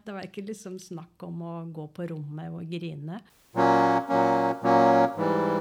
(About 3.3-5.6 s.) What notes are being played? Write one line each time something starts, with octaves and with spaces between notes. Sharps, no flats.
A#2 F#3 A#3 C#4
A#2 F#3 A#3 C#4
A#2 F#3 A#3 C#4
G#2 E3 G3